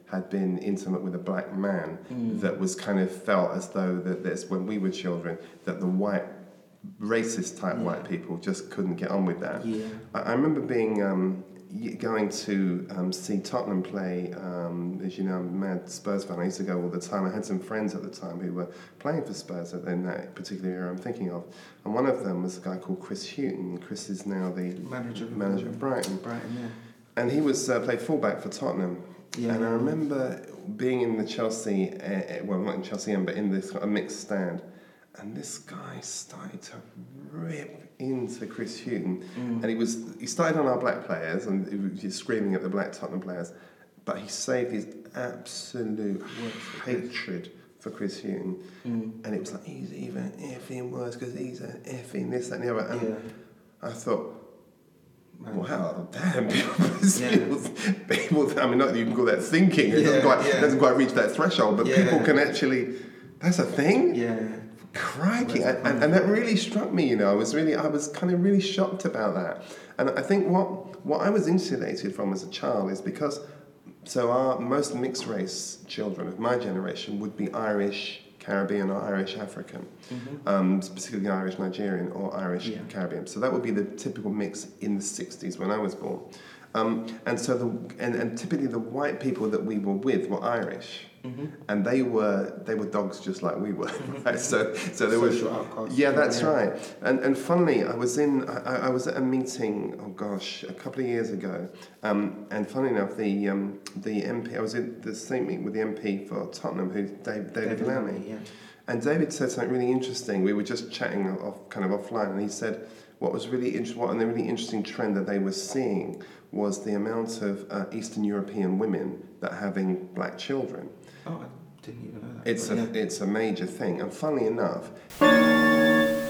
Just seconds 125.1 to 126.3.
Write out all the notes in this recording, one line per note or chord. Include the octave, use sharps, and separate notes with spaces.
F2 D#3 A#3 D4 C#5 A6